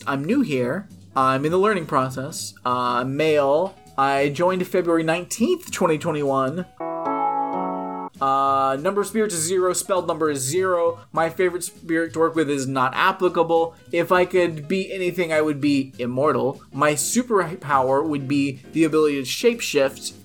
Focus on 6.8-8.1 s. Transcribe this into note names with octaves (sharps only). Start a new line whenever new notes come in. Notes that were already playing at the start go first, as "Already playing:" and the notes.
Already playing: E3 F#4
C#4 A4
F#3